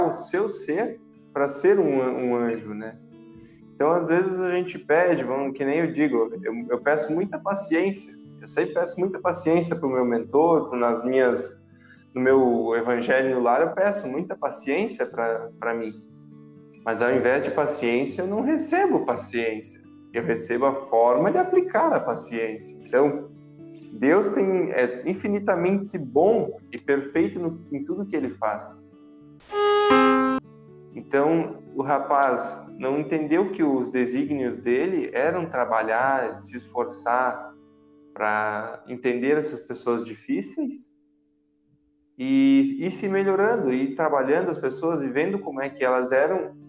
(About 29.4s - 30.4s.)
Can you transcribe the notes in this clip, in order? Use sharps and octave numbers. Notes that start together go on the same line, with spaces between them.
G#4
C4